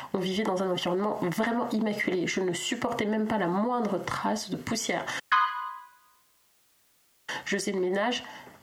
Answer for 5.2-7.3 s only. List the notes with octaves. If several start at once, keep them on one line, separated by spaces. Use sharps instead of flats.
B5 C6 D#6 F#6 G#6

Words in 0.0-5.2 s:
on vivait dans un environnement vraiment immaculé. Je ne supportais même pas la moindre trace de poussière.